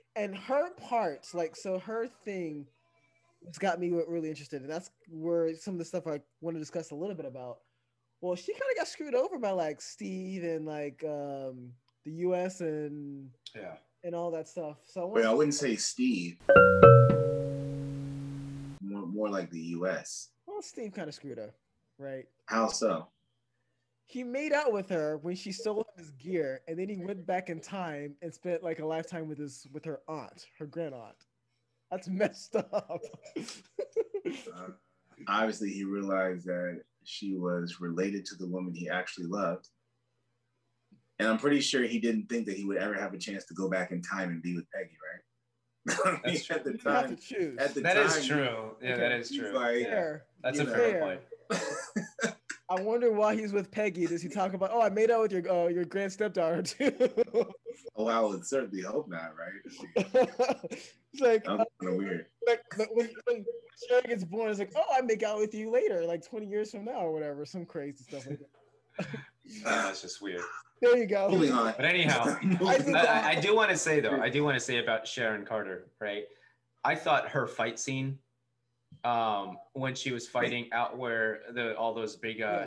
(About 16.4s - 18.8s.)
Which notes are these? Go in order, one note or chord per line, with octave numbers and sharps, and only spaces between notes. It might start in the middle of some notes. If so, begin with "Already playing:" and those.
C#5
F#2 B4
B2 A#4 C#5
C#3